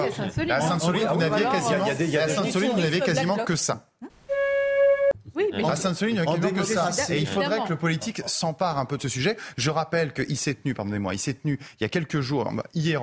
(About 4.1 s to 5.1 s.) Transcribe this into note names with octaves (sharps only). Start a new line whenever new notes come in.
C#5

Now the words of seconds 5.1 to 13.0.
Oui, mais À Sainte-Soline, il n'y a que ça. Et il faudrait que le politique s'empare un peu de ce sujet. Je rappelle qu'il s'est tenu, pardonnez-moi, il s'est tenu il y a quelques jours, hier